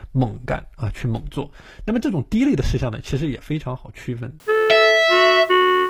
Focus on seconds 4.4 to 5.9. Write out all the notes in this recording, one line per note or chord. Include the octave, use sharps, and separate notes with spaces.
A4
E5
F#4
F#4